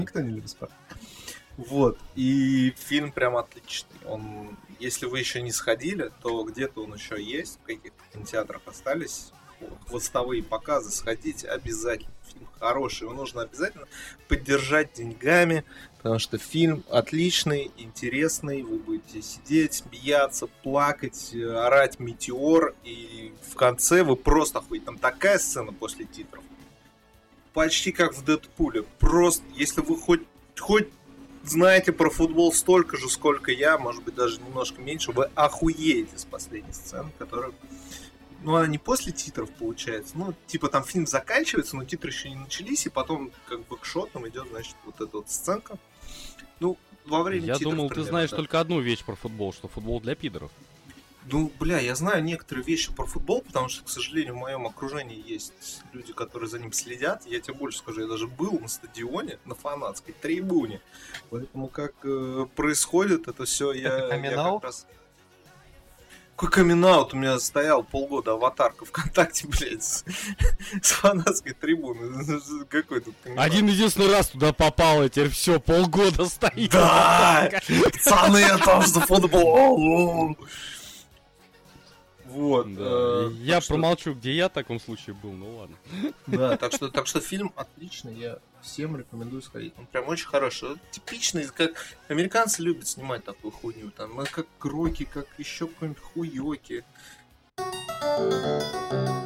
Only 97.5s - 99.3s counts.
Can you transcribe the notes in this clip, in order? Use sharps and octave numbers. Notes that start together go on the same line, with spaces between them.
F#4
A#5
E5
D4
A1
C4
D2
B4
F#4
C2
F#4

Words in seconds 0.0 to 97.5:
Никто не любит Спартак. Вот. И фильм прям отличный. Он, если вы еще не сходили, то где-то он еще есть, в каких-то кинотеатрах остались. Хвостовые показы, сходите обязательно. Фильм хороший, его нужно обязательно поддержать деньгами, потому что фильм отличный, интересный, вы будете сидеть, смеяться, плакать, э, орать метеор, и в конце вы просто охуете. Там такая сцена после титров, почти как в Дэдпуле. Просто, если вы хоть, хоть знаете про футбол столько же, сколько я, может быть, даже немножко меньше, вы охуеете с последней сцены, которая... Ну, она не после титров получается. Ну, типа там фильм заканчивается, но титры еще не начались, и потом как бы к шотам идет, значит, вот эта вот сценка. Ну, во время Я титров думал, ты примерно, знаешь да. только одну вещь про футбол, что футбол для пидоров. Ну, бля, я знаю некоторые вещи про футбол, потому что, к сожалению, в моем окружении есть люди, которые за ним следят. Я тебе больше скажу, я даже был на стадионе, на фанатской трибуне. Поэтому как э, происходит это все, я, я как раз... Какой камин У меня стоял полгода аватарка ВКонтакте, блядь, с, с фанатской трибуны. Какой тут камин-аут? Один единственный раз туда попал, и теперь все, полгода стоит. Да! Пацаны, я тоже за футбол! Вот. Да, э, Я так что- промолчу, где я в таком случае был, ну ладно. Да, так что, так что фильм отличный, я всем рекомендую сходить. Он прям очень хороший. Вот Типичный, как американцы любят снимать такую хуйню. Там, ну, как Роки, как еще какой-нибудь хуёки.